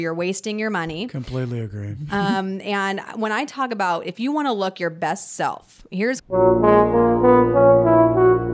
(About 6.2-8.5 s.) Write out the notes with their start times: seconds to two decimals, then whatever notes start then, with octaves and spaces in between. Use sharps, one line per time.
6.31 A#1 A#2 F#3
6.62 G#3
6.93 A#3
7.23 B3
7.54 A#1 A#2 C#4
7.85 E4
8.15 F#4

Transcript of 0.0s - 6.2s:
you're wasting your money. Completely agree. Um, and when I talk about if you want to look your best self, here's